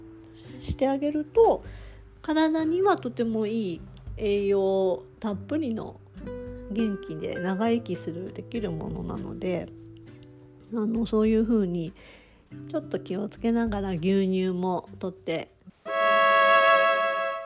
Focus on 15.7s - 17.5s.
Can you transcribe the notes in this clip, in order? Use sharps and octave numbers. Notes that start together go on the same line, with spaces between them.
C#5 E5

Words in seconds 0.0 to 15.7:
してあげると体にはとてもいい栄養たっぷりの元気で長生きするできるものなのであのそういうふうにちょっと気をつけながら牛乳も取って